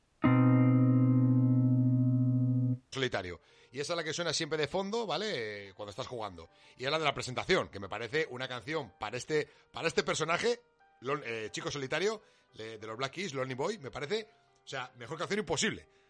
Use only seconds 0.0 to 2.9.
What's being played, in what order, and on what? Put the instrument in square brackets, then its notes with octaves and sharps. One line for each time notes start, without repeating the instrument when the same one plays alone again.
[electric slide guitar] B2 C4 D#4